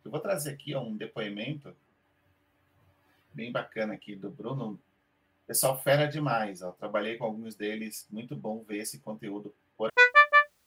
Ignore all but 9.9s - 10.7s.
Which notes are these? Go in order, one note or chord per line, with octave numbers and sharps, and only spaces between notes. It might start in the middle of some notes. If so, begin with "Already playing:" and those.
B4
D5
D5